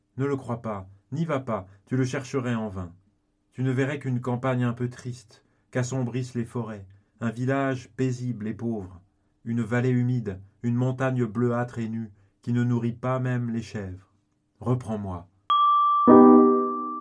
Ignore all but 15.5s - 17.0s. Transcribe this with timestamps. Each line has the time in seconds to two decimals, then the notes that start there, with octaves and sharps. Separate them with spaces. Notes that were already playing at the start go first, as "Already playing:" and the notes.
Already playing: D6
16.07 B3 D#4 G4